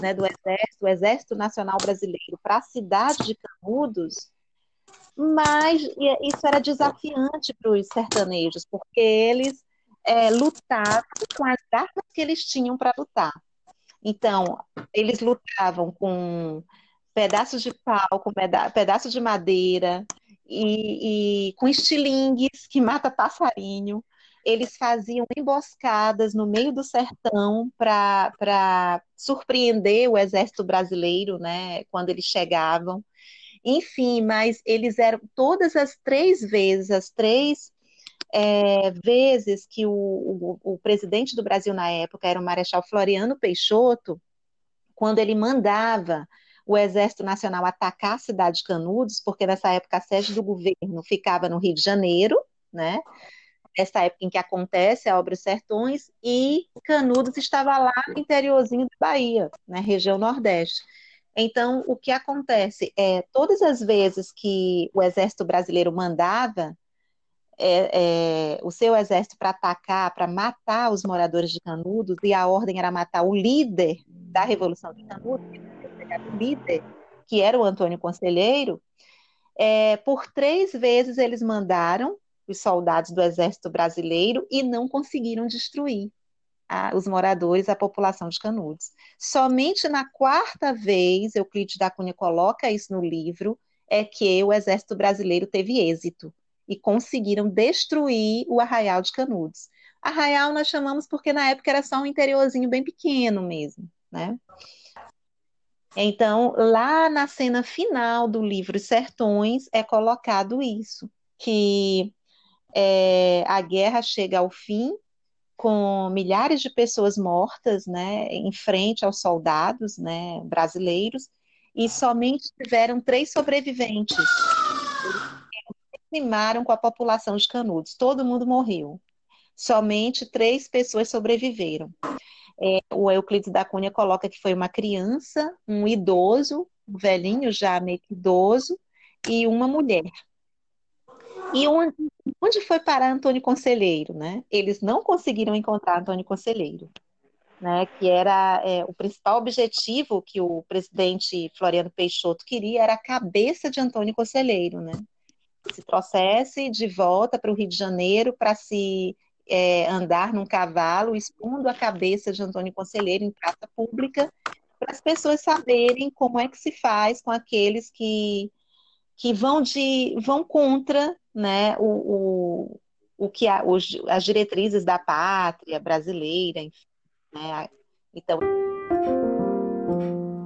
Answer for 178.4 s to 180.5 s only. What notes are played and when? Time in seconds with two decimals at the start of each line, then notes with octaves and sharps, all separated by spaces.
178.41 G4
178.90 F4
179.06 C4
179.23 A#3
179.39 G3
179.88 F3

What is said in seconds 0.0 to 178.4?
né, do Exército, o Exército Nacional Brasileiro, para a cidade de Canudos, mais isso era desafiante para os sertanejos, porque eles é, lutavam com as armas que eles tinham para lutar. Então, eles lutavam com pedaços de pau, com peda pedaços de madeira e, e com estilingues que mata passarinho. Eles faziam emboscadas no meio do sertão para surpreender o exército brasileiro, né, quando eles chegavam. Enfim, mas eles eram todas as três vezes, as três é, vezes que o, o, o, presidente do Brasil na época era o Marechal Floriano Peixoto, quando ele mandava o Exército Nacional atacar a cidade de Canudos, porque nessa época a sede do governo ficava no Rio de Janeiro, né? Essa época em que acontece a obra Os Sertões, e Canudos estava lá no interiorzinho da Bahia, né, região Nordeste. Então, o que acontece é, todas as vezes que o exército brasileiro mandava é, é, o seu exército para atacar, para matar os moradores de Canudos, e a ordem era matar o líder da Revolução de Canudos, o líder, que era o Antônio Conselheiro, é, por três vezes eles mandaram os soldados do exército brasileiro e não conseguiram destruir a, os moradores, a população de Canudos. Somente na quarta vez, Euclides da Cunha coloca isso no livro, é que o exército brasileiro teve êxito e conseguiram destruir o Arraial de Canudos. Arraial nós chamamos porque na época era só um interiorzinho bem pequeno mesmo, né? Então, lá na cena final do livro Sertões é colocado isso, que é, a guerra chega ao fim com milhares de pessoas mortas, né, em frente aos soldados, né, brasileiros, e somente tiveram três sobreviventes aproximaram com a população de Canudos. Todo mundo morreu. Somente três pessoas sobreviveram. É, o Euclides da Cunha coloca que foi uma criança, um idoso, um velhinho já meio que idoso, e uma mulher. E onde, onde foi parar Antônio Conselheiro, né? Eles não conseguiram encontrar Antônio Conselheiro, né? Que era é, o principal objetivo que o presidente Floriano Peixoto queria era a cabeça de Antônio Conselheiro, né? Se trouxesse de volta para o Rio de Janeiro para se é, andar num cavalo, expondo a cabeça de Antônio Conselheiro em praça pública, para as pessoas saberem como é que se faz com aqueles que, que vão, de, vão contra né, o, o, o que a, as diretrizes da pátria brasileira, enfim, né, então